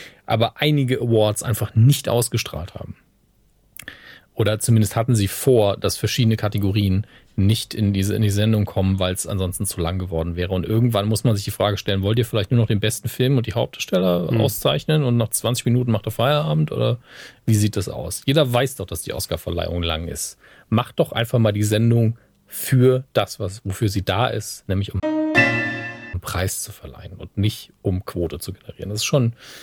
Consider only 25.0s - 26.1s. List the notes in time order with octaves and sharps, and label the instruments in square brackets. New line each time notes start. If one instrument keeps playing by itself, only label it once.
[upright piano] D#4
[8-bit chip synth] A#2 C#4 F4 [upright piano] A6 B6 E7